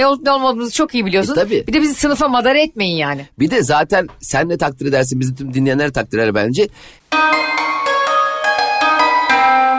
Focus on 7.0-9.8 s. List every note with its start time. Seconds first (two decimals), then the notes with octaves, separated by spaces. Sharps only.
7.12 D#4
7.33 C6
7.58 C#6
7.86 C#5
8.07 D#5
8.44 G#5
8.58 G#5
8.81 D#4
8.99 B5
9.30 C4